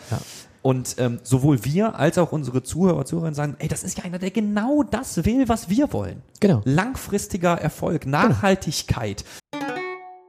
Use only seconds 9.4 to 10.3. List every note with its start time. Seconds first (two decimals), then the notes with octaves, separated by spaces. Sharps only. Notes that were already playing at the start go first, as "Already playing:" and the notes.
9.53 D4
9.61 C#4
9.68 B3
9.76 F#4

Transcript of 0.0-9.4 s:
ja. Und ähm, sowohl wir als auch unsere Zuhörer, Zuhörerinnen sagen, ey, das ist ja einer, der genau das will, was wir wollen. Genau. Langfristiger Erfolg, Nachhaltigkeit,